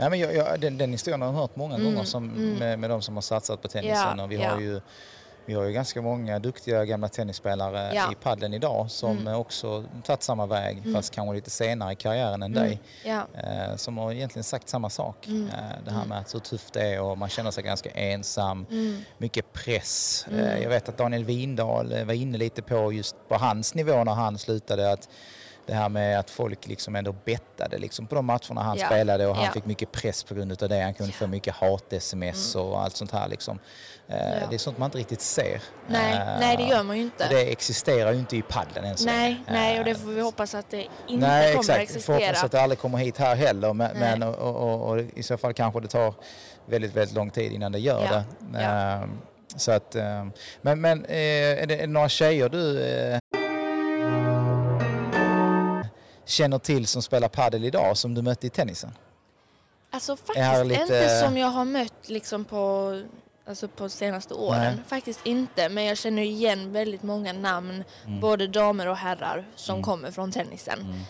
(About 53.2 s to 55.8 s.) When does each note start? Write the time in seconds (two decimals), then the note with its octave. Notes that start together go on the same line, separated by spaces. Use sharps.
53.34 D#4 G4
53.97 B2
54.46 E2
54.80 A#3
55.12 F#3 D#4 A4 A#4 A5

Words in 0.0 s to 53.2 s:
Nej, men jag, jag, den, den historien har jag hört många gånger som, med, med de som har satsat på tennisen. Mm, Ja, och vi, ja. har ju, vi har ju ganska många duktiga gamla tennisspelare Ja. Mm. i padden idag som eh, också tagit samma väg fast kanske lite senare i karriären än dig. Ja. Eh, som har egentligen sagt samma sak. Mm. Eh, det här med att hur tufft det är och man känner sig ganska ensam. Mm. Mycket press. Eh, jag vet att Daniel Windahl var inne lite på just på hans nivå när han slutade att det här med att folk liksom ändå bettade liksom på de matcherna han Ja. spelade och han Ja. fick mycket press på grund av det. Han kunde få mycket hat-sms och allt sånt här liksom. Eh, Mm. Ja. Det är sånt man inte riktigt ser. Nej, Eh, nej det gör man ju inte. och Det existerar ju inte i padden än så Nej, nej och det Eh, får vi hoppas att det inte Nej kommer exakt, att vi får hoppas existera. att det aldrig kommer hit här heller men, men och, och, och, i så fall kanske det tar väldigt, väldigt lång tid innan det gör Ja, det. ja. Ehm, Så att, ehm, men men är, det, är det några tjejer du